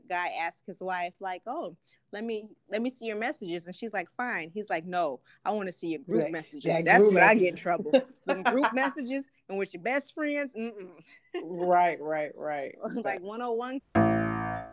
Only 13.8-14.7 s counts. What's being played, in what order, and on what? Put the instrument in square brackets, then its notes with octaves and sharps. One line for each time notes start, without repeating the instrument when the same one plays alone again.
[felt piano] A1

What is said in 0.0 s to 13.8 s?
guy asked his wife, like, "Oh, let me let me see your messages," and she's like, "Fine." He's like, "No, I want to see your group messages. that That's group when I get in trouble. Them group messages and with your best friends, mm-mm. right, right, right. like one-on-one